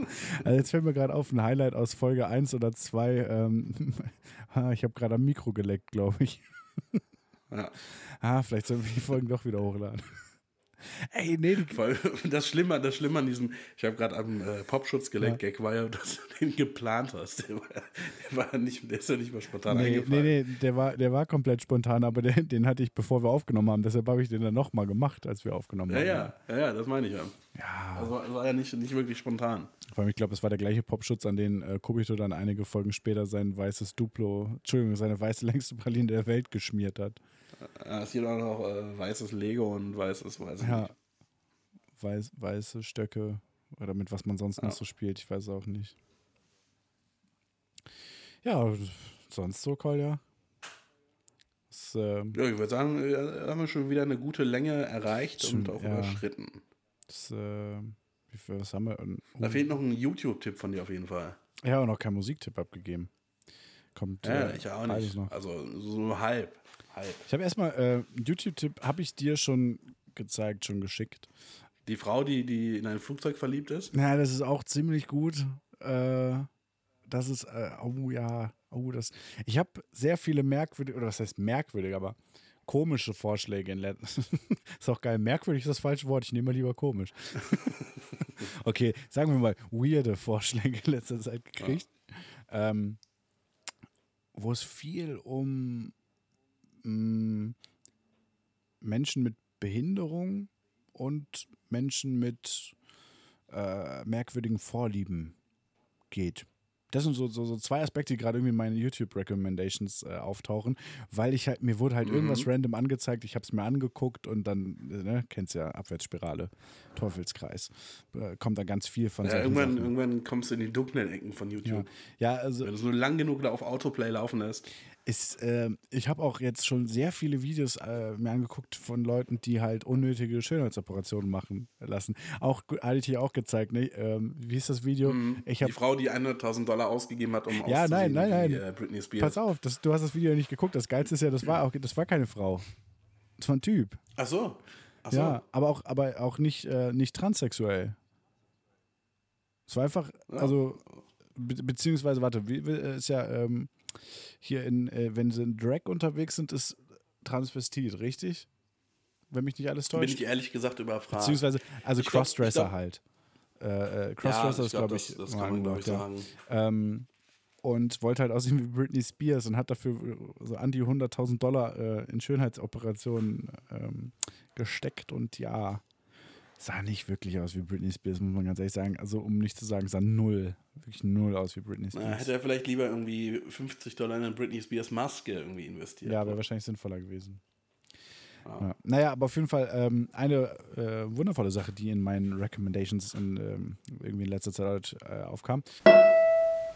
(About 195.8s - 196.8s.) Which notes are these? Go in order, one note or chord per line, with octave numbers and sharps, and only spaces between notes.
E5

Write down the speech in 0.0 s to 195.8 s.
Also jetzt fällt mir gerade auf ein Highlight aus Folge 1 oder 2. Ähm, ah, ich habe gerade am Mikro geleckt, glaube ich. Ja. Ah, vielleicht sollen wir die Folgen doch wieder hochladen. Ey, nee, Weil das Schlimme, das Schlimme an diesem, ich habe gerade am äh, Popschutz geleckt, Gag war ja, dass du den geplant hast. Der war, der war nicht, der ist ja nicht mal spontan nee, nee, eingefallen. nee, der war, der war komplett spontan, aber den, den hatte ich, bevor wir aufgenommen haben. Deshalb habe ich den dann nochmal gemacht, als wir aufgenommen Ja, haben. ja, ja, ja, das meine ich ja. ja. Also es war ja nicht, nicht wirklich spontan. Vor allem, ich glaube, es war der gleiche Popschutz, an den äh, Kubito dann einige Folgen später sein weißes Duplo, Entschuldigung, seine weiße längste Praline der Welt geschmiert hat. Ja, es gibt auch noch äh, weißes Lego und weißes, weiß ich Ja. nicht. Weiß, weiße Stöcke oder mit was man sonst noch Ja. so spielt, ich weiß auch nicht. Ja, sonst so, Kolja. Das, ähm, Ja, ich würde sagen, äh, haben wir schon wieder eine gute Länge erreicht und Stimmt, auch ja. überschritten. das, äh, wie viel, was haben wir? Da fehlt noch ein YouTube-Tipp von dir auf jeden Fall. Ja, und noch kein Musiktipp abgegeben. Kommt Ja, äh, ich auch nicht. Noch. Also so halb. Halb. Ich habe erstmal, äh, einen YouTube-Tipp habe ich dir schon gezeigt, schon geschickt. Die Frau, die, die in ein Flugzeug verliebt ist. Ja, das ist auch ziemlich gut. Äh, das ist, äh, oh ja, oh, das. Ich habe sehr viele merkwürdige, oder was heißt merkwürdig, aber komische Vorschläge in letzter Ist auch geil. Merkwürdig ist das falsche Wort. Ich nehme mal lieber komisch. okay, sagen wir mal, weirde Vorschläge in letzter Zeit gekriegt. Ähm, wo es viel um mh, Menschen mit Behinderung und Menschen mit äh, merkwürdigen Vorlieben geht. Das sind so, so, so zwei Aspekte, die gerade irgendwie in meinen YouTube-Recommendations äh, auftauchen, weil ich halt, mir wurde halt irgendwas random angezeigt, ich habe es mir angeguckt und dann, äh, ne, kennst ja, Abwärtsspirale, Teufelskreis, äh, kommt da ganz viel von Ja, irgendwann, Sachen. irgendwann kommst du in die dunklen Ecken von Ja. YouTube. ja, also Wenn du so lang genug da auf Autoplay laufen lässt. Ist, äh, ich habe auch jetzt schon sehr viele Videos äh, mir angeguckt von Leuten, die halt unnötige Schönheitsoperationen machen lassen. Auch hatte ich hier auch gezeigt, ne? Ähm, wie ist das Video? Ich Die habe Frau, die 100.000 Dollar ausgegeben hat, um Ja, nein, nein, nein. wie äh, Britney Spears. Pass auf, das, du hast das Video nicht geguckt. Das Geilste ist ja, das war auch, das war keine Frau. Das war ein Typ. Ach so. Ach so. Ja, aber auch, aber auch nicht, äh, nicht transsexuell. Es war einfach, also, be beziehungsweise, warte, wie, ist ja ähm, hier in, äh, wenn sie in Drag unterwegs sind, ist Transvestit, richtig? Wenn mich nicht alles Bin täuscht. ich ehrlich gesagt überfragt. Beziehungsweise, also Ich glaub- Crossdresser ich glaub- halt. Äh, äh, ja, Crossdresser ich ist, glaube, das, ich, das mal kann man, glaube ich, angebracht, ja. sagen. Ähm, und wollte halt aussehen wie Britney Spears und hat dafür so an die 100.000 Dollar äh, in Schönheitsoperationen ähm, gesteckt und ja, sah nicht wirklich aus wie Britney Spears, muss man ganz ehrlich sagen. Also, um nicht zu sagen, sah null, wirklich null aus wie Britney Na, Spears. hätte er vielleicht lieber irgendwie 50 Dollar in eine Britney Spears Maske irgendwie investiert. Ja, wäre wahrscheinlich sinnvoller gewesen. Ja. Naja, aber auf jeden Fall ähm, eine äh, wundervolle Sache, die in meinen Recommendations in, ähm, irgendwie in letzter Zeit äh, aufkam,